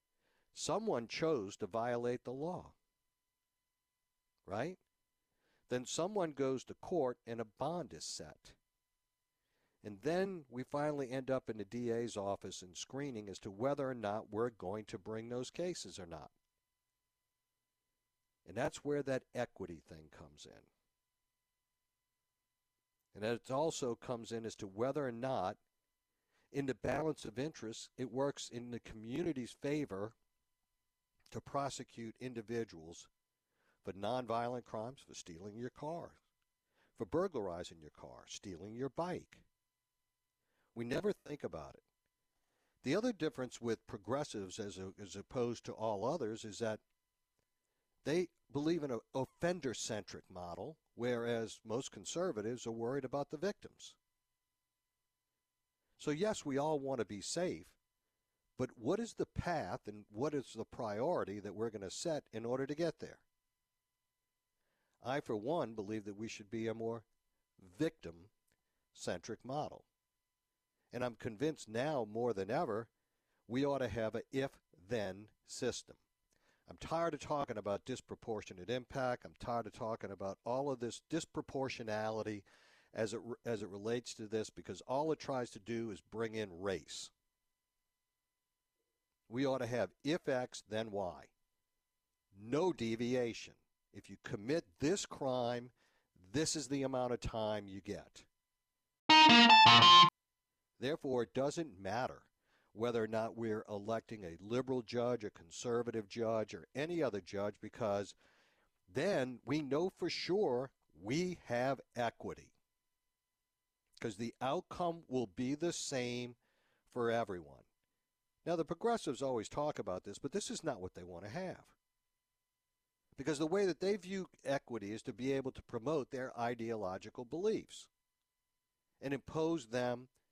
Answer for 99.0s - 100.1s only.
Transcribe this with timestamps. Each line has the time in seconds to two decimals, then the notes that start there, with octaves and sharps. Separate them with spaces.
99.10 D#4
99.29 A#3
99.50 A5
99.66 A#2
99.82 F3